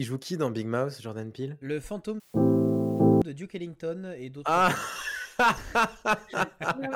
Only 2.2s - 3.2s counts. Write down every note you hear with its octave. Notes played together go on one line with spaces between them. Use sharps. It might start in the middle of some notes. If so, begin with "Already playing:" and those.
A2 E3 A3 C4 G4
A2 E3 A3 C4 G4